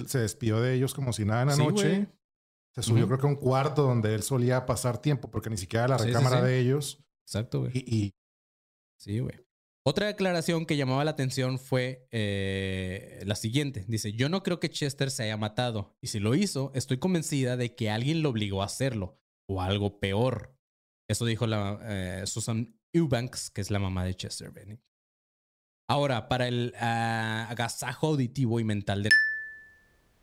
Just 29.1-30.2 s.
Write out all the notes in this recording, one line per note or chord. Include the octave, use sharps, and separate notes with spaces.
A6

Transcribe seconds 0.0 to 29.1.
se despidió de ellos como si nada en la Sí, noche. güey. Se subió, creo que a un cuarto donde él solía pasar tiempo, porque ni siquiera la sí, recámara sí. de ellos. Exacto, güey. Y, y Sí, güey. Otra declaración que llamaba la atención fue eh, la siguiente. Dice, yo no creo que Chester se haya matado. Y si lo hizo, estoy convencida de que alguien lo obligó a hacerlo. O algo peor. Eso dijo la eh, Susan Eubanks, que es la mamá de Chester Bennett. Ahora, para el ah, agasajo auditivo y mental de